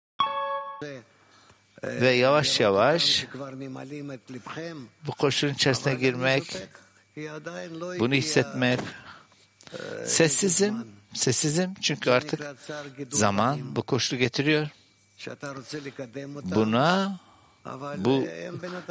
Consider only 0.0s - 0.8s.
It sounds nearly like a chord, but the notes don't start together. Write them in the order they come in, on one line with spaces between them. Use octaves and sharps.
C#6 A5 C#5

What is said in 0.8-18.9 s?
Ve yavaş yavaş bu koşulun içerisine girmek, bunu hissetmek, Sessizim, sessizim çünkü artık zaman bu koşulu getiriyor. Buna bu